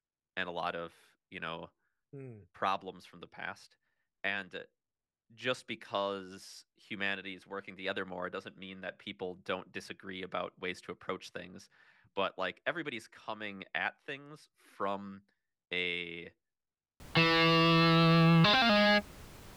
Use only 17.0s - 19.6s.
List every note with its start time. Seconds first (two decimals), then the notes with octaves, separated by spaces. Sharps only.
17.17 E3
18.44 G#3
18.53 C4
18.62 A#3
18.69 G#3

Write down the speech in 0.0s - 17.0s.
and a lot of you know mm. problems from the past. And just because humanity is working together more doesn't mean that people don't disagree about ways to approach things. But like everybody's coming at things from a